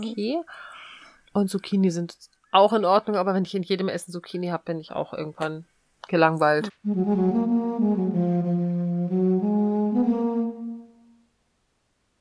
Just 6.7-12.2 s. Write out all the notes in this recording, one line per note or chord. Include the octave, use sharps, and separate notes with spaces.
G#3
F#3
G#3
F#3
A#3
A#3
G#3
F#3
F3
F3
F#3
G#3
B3
A#3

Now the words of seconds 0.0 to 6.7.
okay. Mhm. Und Zucchini sind auch in Ordnung, aber wenn ich in jedem Essen Zucchini habe, bin ich auch irgendwann gelangweilt.